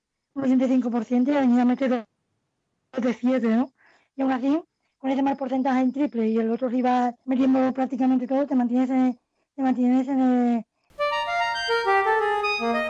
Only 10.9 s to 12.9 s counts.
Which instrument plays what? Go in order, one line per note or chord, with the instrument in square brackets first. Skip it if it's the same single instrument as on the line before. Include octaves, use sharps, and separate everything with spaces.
[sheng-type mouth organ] D5
A#5
F5
A#5
G6
A#4
G4
A4
G#4
D#6
A#3
D#5